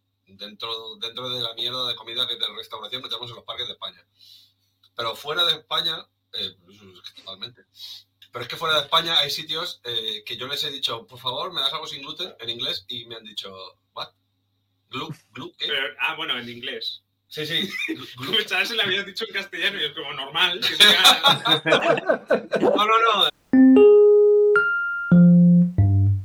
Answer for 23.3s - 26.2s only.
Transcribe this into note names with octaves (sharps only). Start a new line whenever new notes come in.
C4
G#4
F6
F3
G2